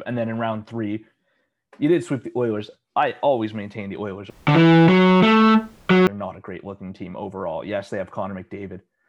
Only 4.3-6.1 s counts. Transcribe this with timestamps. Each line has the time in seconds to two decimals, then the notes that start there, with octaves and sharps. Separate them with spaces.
4.48 D3
4.55 E3
4.89 F#3
5.22 A3
5.90 F#3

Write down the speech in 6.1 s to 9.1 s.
are not a great looking team overall. Yes, they have Connor McDavid.